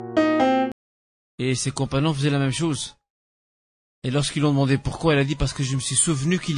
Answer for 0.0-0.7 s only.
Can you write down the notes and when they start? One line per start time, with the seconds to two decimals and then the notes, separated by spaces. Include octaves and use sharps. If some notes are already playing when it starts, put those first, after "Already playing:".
Already playing: A#2 A#3 F#4
0.17 D#4
0.40 C4